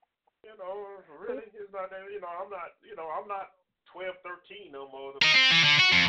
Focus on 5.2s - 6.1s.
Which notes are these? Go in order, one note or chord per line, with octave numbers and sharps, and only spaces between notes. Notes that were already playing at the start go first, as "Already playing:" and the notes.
A#4 D#5
C4
E3
D3
F#4
F2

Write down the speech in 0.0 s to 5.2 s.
You know, really, it's not that. You know, I'm not. You know, I'm not 12, 13 no more.